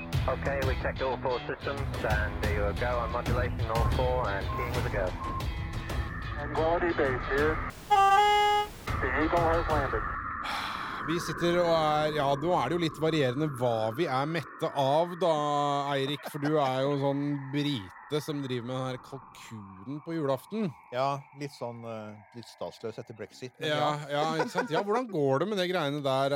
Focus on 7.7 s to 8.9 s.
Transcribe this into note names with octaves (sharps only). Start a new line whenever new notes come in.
G#4
G4
G4
G#4